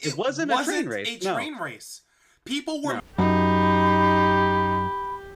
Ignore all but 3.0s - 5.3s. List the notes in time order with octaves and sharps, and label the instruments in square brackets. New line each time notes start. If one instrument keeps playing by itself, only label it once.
[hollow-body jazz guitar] F#2 [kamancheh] D#4 [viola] G4 [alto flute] B5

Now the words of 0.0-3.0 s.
It wasn't a train race, A no. race. People were No.